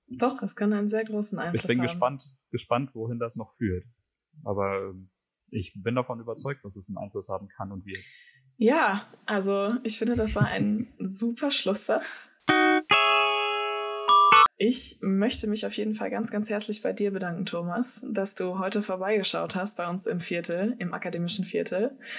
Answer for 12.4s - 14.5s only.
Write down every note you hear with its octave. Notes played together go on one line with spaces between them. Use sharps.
D#4 F#4
G#4 C#5 E5
B5 D6
A4 B4 C#6 D6 E6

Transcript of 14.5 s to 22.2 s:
Ich möchte mich auf jeden Fall ganz, ganz herzlich bei dir bedanken, Thomas, dass du heute vorbeigeschaut hast bei uns im Viertel, im akademischen Viertel